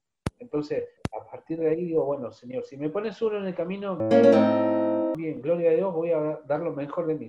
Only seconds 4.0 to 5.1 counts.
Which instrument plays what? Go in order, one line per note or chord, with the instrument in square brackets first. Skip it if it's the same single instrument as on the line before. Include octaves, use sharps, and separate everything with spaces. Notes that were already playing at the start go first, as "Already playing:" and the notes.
Already playing: [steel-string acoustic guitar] A2
A#3 C#4
C#4
A2 C4 D#4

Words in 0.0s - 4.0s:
Entonces, a partir de ahí digo, bueno, Señor, si me pones uno en el camino,